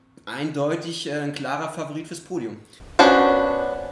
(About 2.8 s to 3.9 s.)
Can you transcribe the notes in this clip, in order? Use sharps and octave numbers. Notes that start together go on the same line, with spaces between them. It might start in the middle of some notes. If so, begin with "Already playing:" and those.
B3 C#4 D4 F#4 C5